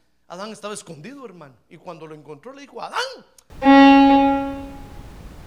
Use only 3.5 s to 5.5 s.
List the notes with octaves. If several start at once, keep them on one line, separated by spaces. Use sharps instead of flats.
C#4